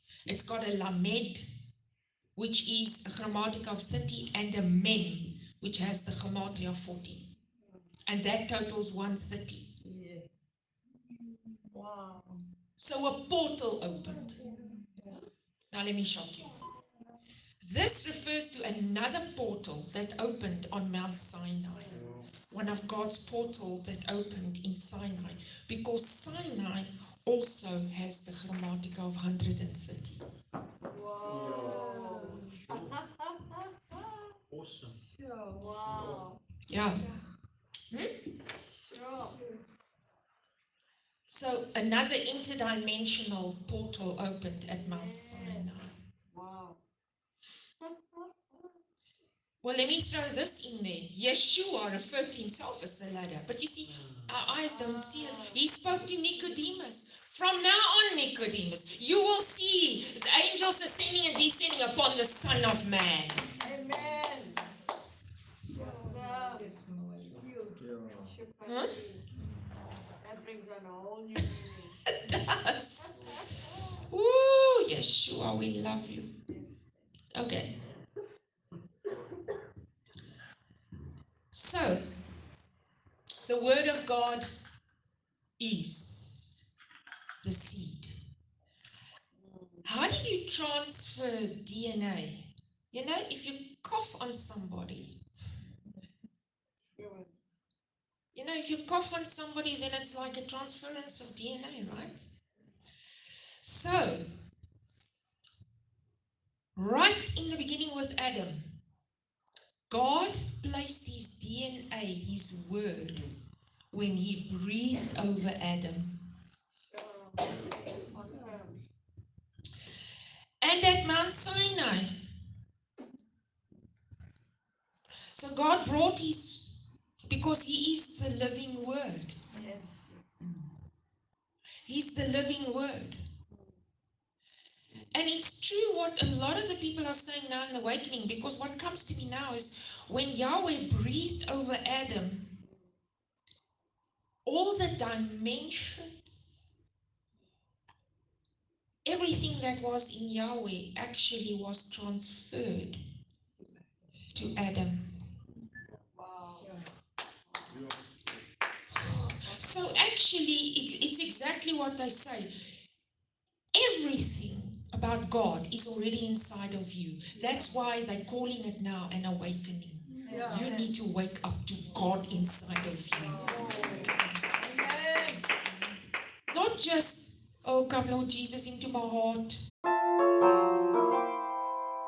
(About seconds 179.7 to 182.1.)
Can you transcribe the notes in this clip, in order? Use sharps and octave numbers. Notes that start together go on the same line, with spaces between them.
F4 E5 A5
A4 C#5
F3 F#3 C5 A#5
A#3 E4 A#4
C5 G5 B5 D6